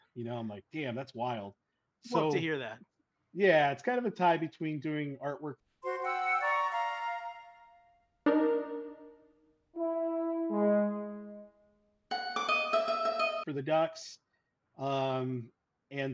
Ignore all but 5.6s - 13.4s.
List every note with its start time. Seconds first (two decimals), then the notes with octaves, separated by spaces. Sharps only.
5.84 F#4 C5 C6
6.03 F#5 G5 E6
6.41 D5 A#5 C#6
6.71 F5 A#5
8.26 D4 D#4 A#4
9.76 E4
10.49 G#3
12.11 F#5
12.36 D6
12.48 D#5
12.73 E5
12.88 E5
13.05 E5
13.19 D#5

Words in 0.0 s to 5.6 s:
You know, I'm like, damn, that's wild. Love to hear that. Yeah, it's kind of a tie between doing artwork